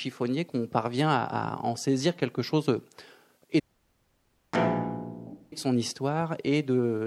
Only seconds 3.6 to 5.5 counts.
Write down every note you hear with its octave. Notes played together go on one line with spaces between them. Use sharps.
A#1 G#2 B2 E3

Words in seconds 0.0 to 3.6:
chiffonnier, qu'on parvient à, en saisir quelque chose euh, et